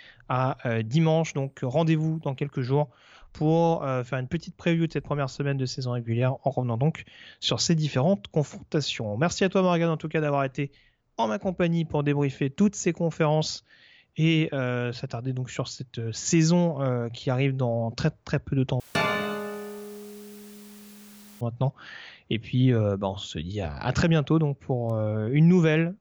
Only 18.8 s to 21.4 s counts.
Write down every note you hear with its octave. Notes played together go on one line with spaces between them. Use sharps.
G#3 D5 F5 F#5 A5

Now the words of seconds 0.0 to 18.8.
à euh, dimanche. Donc rendez-vous dans quelques jours pour euh, faire une petite preview de cette première semaine de saison régulière en revenant donc sur ces différentes confrontations. Merci à toi Morgan en tout cas d'avoir été en ma compagnie pour débriefer toutes ces conférences et euh, s'attarder donc sur cette saison qui arrive dans très très peu de temps